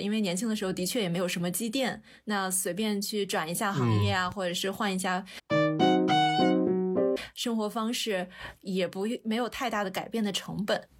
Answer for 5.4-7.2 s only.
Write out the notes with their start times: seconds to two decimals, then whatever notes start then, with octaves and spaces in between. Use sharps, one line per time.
5.50 D#3 D5
5.79 F#3 C4 D#4 F#5
6.08 D#3 F#5
6.38 F#3 C4 D#4
6.67 F#3
6.95 C4 G4 D5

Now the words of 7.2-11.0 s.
生活方式，也不没有太大的改变的成本。